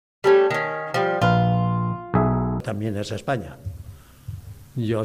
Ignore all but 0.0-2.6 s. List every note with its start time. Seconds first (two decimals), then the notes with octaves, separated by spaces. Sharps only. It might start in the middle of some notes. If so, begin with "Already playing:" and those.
0.24 G3 A3 C#4
0.51 D#3 C#4
0.94 F3 G3
1.22 A#1 F4 B4
2.14 B1 G#4 E5